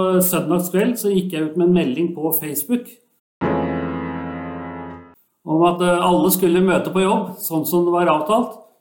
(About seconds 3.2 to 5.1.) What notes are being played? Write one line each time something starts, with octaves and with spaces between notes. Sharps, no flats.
F2 E3 G#3 A3 C#4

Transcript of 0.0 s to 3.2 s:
søndagskveld så gikk jeg ut med en melding på Facebook